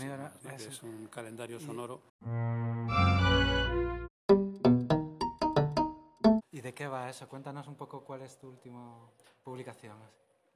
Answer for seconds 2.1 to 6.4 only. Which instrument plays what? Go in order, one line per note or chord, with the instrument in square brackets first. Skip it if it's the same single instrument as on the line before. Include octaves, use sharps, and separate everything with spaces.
[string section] A#2
C#2 F#2 C4 F5 D6 E6
A#1 C#4 B4 F#6
F4
[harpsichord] G3
B2
D#3
A#5
D#4
D3
D#4
A3